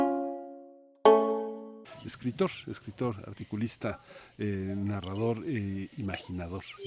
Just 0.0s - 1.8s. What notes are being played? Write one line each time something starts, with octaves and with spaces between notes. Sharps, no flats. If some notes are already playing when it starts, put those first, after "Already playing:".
Already playing: C#4 F4
A3 C#4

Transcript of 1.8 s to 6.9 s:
escritor, escritor, articulista, eh, narrador, eh, imaginador.